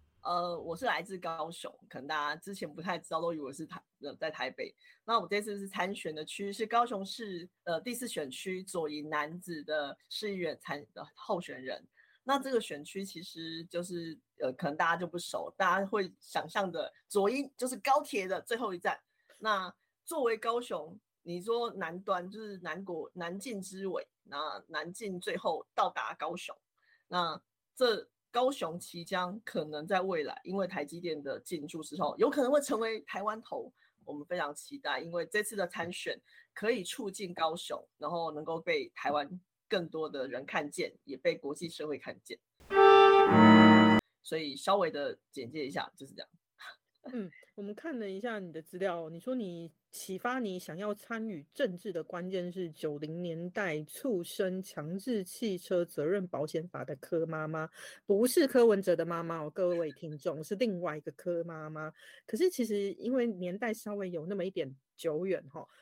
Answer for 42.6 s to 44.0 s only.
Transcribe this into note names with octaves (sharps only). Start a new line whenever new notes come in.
G4 A4
A2 D#3 F#3 B5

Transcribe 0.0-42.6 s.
呃，我是来自高雄，可能大家之前不太知道，都以为是台呃在台北。那我这次是参选的区是高雄市呃第四选区左营男子的市议员参的候选人。那这个选区其实就是呃可能大家就不熟，大家会想象的左营就是高铁的最后一站。那作为高雄，你说南端就是南国南进之尾，那南进最后到达高雄，那这。高雄即将可能在未来，因为台积电的进驻之后，有可能会成为台湾头。我们非常期待，因为这次的参选可以促进高雄，然后能够被台湾更多的人看见，也被国际社会看见。